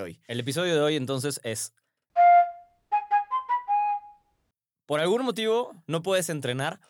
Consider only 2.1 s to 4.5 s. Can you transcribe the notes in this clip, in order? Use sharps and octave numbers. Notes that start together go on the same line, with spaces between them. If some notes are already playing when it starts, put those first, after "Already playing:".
F5
G#5
G#5
C6
B5
G#5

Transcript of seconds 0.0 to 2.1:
hoy. El episodio de hoy entonces es